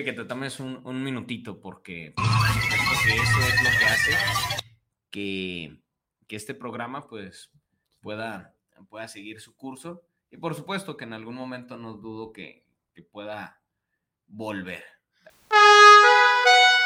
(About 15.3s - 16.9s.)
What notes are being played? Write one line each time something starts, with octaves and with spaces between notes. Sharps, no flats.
G#4
B4
F#5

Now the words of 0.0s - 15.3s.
de que te tomes un, un minutito, porque, porque eso es lo que hace que, que este programa pues pueda, pueda seguir su curso. Y por supuesto que en algún momento no dudo que, que pueda volver. ¿De